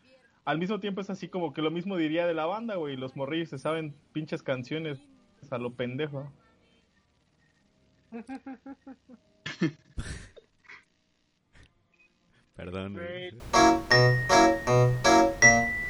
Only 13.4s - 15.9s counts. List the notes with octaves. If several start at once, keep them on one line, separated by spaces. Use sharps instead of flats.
F#3 A#3 C#4 E4
B2 A#6
F#3 A#3 C#4 E4
B2
F#3 A#3 C#4 E4
A#2 B6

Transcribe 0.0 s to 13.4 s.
al mismo tiempo es así como que lo mismo diría de la banda, güey, los morrillos se saben pinches canciones a lo pendejo. Perdón.